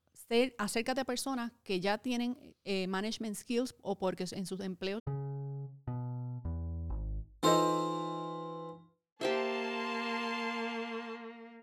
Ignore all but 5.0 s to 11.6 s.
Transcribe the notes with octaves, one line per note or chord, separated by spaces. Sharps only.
C#3
B2
E2
G#1
E3 D#4 F4 A4 C5 D#5
A#3 G4 C5 E5 A5 C6